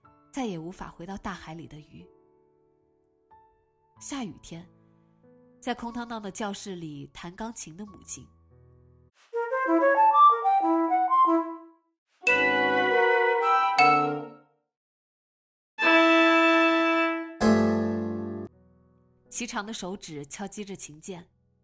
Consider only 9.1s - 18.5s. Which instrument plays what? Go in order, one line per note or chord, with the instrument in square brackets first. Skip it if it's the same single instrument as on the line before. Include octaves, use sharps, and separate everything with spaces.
[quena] A#4
C5
E4
C#5
A5
D6
A#4
G5
E4
F#5
C6
E4
[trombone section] G#1 C#4 [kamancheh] F#4 [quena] B4 [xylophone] E7
[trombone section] A#4
[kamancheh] G5 B5 [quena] E6
[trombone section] D3 A#3 C4 [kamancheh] A#4 [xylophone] F#5 E7 [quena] E6
[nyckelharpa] E4 A5
[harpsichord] G2 F3 A3 E5 G#5 C6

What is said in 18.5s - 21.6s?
齐长的手指敲击着琴键，